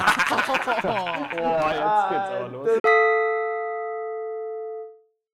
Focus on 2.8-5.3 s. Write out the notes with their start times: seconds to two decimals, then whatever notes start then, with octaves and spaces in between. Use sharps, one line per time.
2.84 A4 F5 D#6 B6